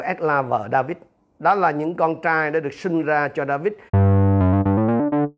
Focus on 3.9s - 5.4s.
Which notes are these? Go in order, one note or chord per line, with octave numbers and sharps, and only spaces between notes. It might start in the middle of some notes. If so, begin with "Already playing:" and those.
G2
F#2
G2
G2
A2
A#2
D3
D3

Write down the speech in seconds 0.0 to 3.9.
của Esla vợ David. Đó là những con trai đã được sinh ra cho David